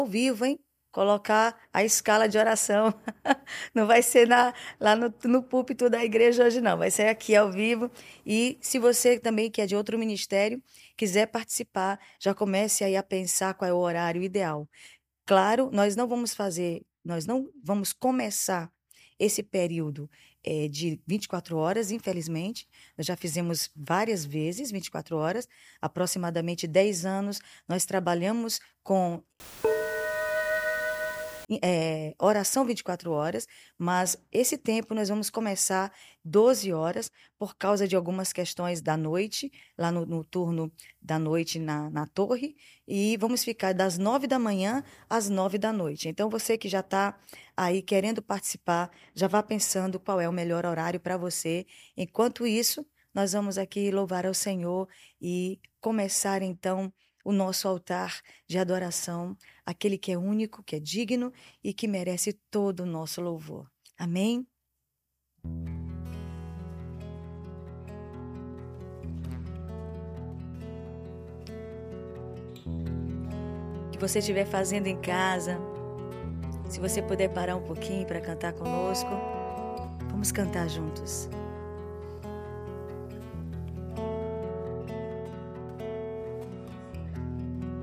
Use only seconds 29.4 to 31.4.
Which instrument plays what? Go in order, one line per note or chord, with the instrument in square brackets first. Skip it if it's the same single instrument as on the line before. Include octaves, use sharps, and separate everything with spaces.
[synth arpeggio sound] A4 [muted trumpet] B4 [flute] D#5